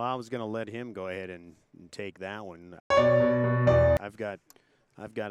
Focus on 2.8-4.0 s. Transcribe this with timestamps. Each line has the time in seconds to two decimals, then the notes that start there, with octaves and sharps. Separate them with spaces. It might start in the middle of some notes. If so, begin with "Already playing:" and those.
2.90 C#5
2.97 B2 D5
3.20 B2
3.44 B2
3.66 E2 D5